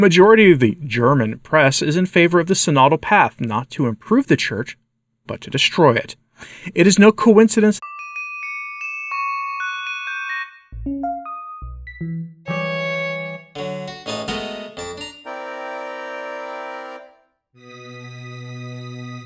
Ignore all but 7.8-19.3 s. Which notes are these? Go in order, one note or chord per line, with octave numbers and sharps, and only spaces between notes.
D6
D#7
D#7
C#7
E7
C#6
F#6
D#7
G6
A#6
A1
C#4
F5
D#6
B1
B6
E3
E3 G3 G4 C#5
D3 F#3
F#4
A1 D#4 G#4 B4 A5
G#3 A3 B3 F#4 A#4 D#5
F2 A5 D6
D4 A#5
C4 E4 A#4 D5 G5 A#5
B2 D#6 B6